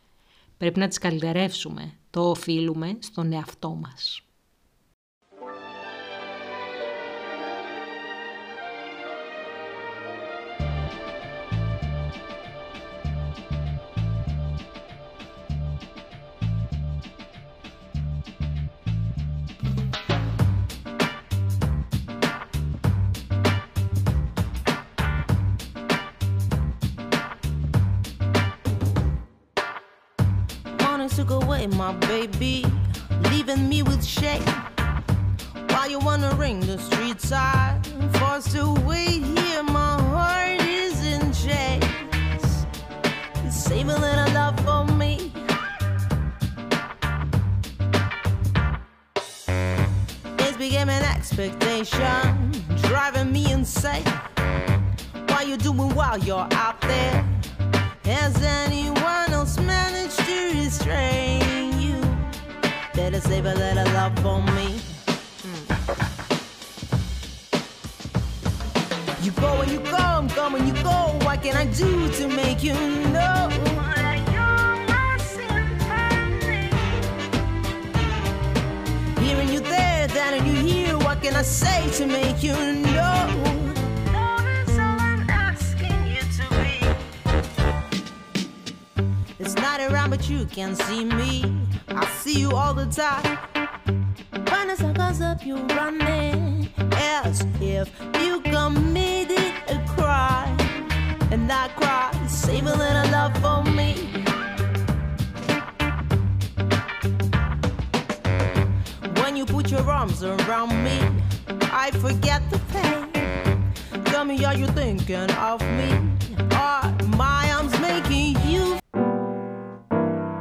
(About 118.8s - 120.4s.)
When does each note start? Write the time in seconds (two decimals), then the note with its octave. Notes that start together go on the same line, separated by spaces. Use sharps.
118.94 A#2 G3 B3
119.91 G2 E3 A#3